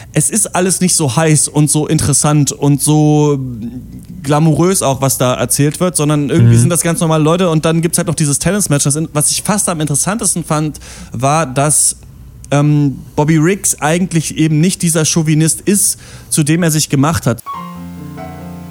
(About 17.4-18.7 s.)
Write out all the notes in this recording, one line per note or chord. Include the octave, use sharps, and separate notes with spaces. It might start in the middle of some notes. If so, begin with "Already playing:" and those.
C#6
F3 A#5 C6
F2
D3
F2 E5 F#5
F3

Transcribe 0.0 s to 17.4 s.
Es ist alles nicht so heiß und so interessant und so glamourös auch, was da erzählt wird, sondern irgendwie sind das ganz normale Leute und dann gibt's halt noch dieses Tennismatch. Was ich fast am interessantesten fand, war, dass ähm, Bobby Riggs eigentlich eben nicht dieser Chauvinist ist, zu dem er sich gemacht hat.